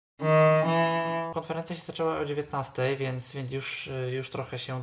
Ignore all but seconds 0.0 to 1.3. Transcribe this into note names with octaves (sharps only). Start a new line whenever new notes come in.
D#3
E3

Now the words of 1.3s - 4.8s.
konferencja się zaczęła o 19, więc, więc już, y, już trochę się